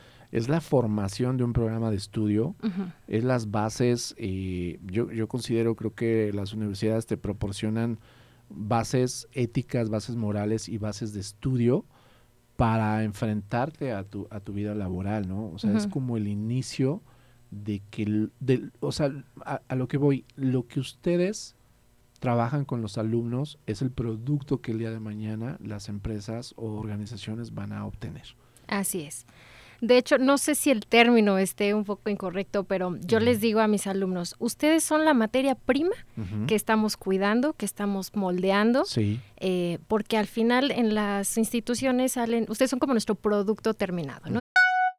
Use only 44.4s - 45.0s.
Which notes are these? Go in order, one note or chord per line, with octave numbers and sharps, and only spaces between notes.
F#5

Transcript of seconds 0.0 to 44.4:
es la formación de un programa de estudio, es las bases, y yo, yo considero, creo que las universidades te proporcionan bases éticas, bases morales y bases de estudio para enfrentarte a tu, a tu vida laboral, ¿no? O sea, es como el inicio de que, de, o sea, a, lo que voy, lo que ustedes trabajan con los alumnos es el producto que el día de mañana las empresas o organizaciones van a obtener. Así es. De hecho, no sé si el término esté un poco incorrecto, pero yo les digo a mis alumnos, ustedes son la materia prima que estamos cuidando, que estamos moldeando, eh, porque al final en las instituciones salen, ustedes son como nuestro producto terminado, ¿no?